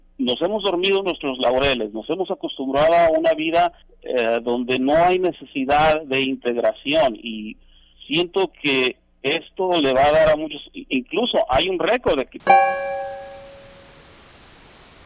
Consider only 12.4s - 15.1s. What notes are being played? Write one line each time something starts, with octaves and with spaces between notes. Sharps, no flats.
C#5 G5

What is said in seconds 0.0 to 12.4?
nos hemos dormido nuestros laureles, nos hemos acostumbrado a una vida eh, donde no hay necesidad de integración y siento que esto le va a dar a muchos, incluso hay un récord de que